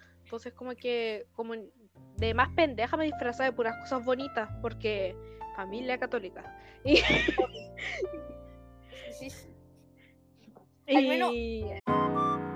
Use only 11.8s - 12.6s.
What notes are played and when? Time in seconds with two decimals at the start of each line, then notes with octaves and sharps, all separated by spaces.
11.87 F#2 D#3 G#3 B3 D#4 C6
12.15 D6